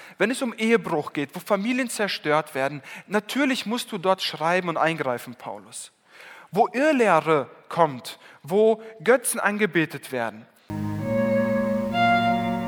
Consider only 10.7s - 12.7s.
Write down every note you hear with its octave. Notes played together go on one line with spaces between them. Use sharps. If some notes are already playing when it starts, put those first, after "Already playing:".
Already playing: G#2 D#3 G#3
A#2 G#3 C#5
A#2 F#3 F5